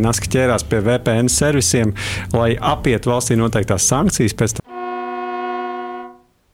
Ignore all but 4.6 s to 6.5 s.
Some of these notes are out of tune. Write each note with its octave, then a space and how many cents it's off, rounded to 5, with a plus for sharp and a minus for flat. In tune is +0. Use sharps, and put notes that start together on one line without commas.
B3 +0 F#4 -45